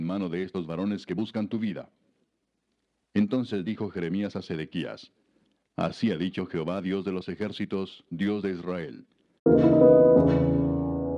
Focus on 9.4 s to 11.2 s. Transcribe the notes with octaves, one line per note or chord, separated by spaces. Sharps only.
D#2 C#3 E3 A#3
D#4
E4
D#4
B3
E2 C#3 E3